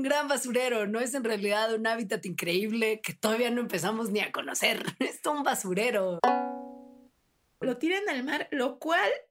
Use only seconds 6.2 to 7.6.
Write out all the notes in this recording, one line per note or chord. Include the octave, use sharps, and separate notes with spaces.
B3 C#4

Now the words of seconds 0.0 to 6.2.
gran basurero, no es en realidad un hábitat increíble que todavía no empezamos ni a conocer. Es un basurero.